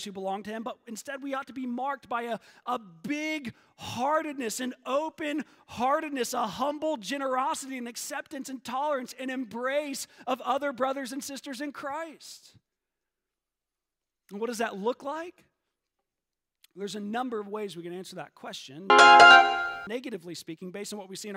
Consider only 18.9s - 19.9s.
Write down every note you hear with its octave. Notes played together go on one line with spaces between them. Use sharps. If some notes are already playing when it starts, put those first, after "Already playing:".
Already playing: C4 F4 G#4
F5 G#5
F5 G#5
G5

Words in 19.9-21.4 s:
Negatively speaking, based on what we see in